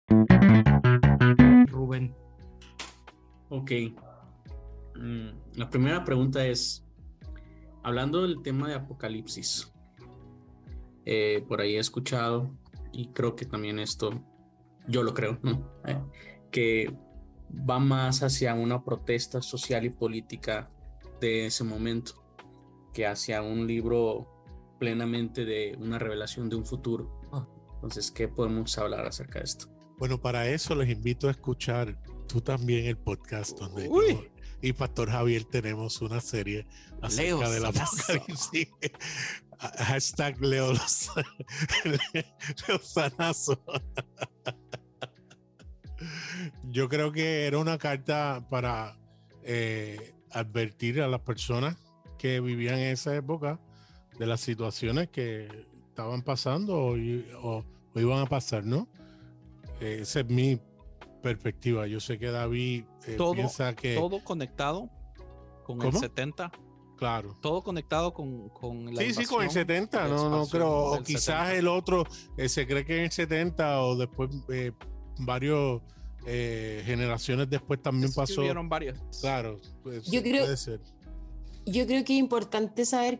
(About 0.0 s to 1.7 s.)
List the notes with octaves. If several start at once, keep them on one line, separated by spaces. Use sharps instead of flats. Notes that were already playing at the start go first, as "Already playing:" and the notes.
A2
B1 F#3
G3
A2
A3
C#2
B2
C#2
B2
C#2 B3